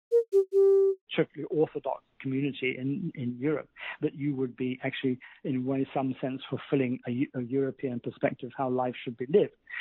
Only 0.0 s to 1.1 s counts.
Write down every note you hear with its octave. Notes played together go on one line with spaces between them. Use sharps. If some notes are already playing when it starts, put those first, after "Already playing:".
A#4
G4
G4